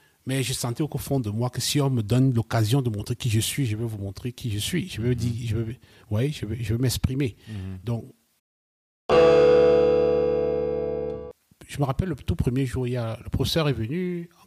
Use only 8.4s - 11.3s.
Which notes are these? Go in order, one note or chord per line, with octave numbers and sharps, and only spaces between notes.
D2 E3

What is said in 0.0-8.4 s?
mais je sentais au fond de moi que si on me donne l'occasion de montrer qui je suis, je vais vous montrer qui je suis. Je veux dire, je veux, ouais, je veux, je veux m'exprimer. Donc,